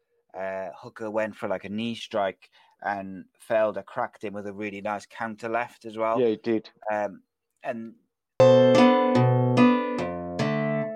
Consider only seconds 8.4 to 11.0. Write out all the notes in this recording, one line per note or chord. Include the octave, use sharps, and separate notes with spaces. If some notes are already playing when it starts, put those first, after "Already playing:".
Already playing: B2 A4 C5
B3 D4
B2
B3 D4
F2
D3 A3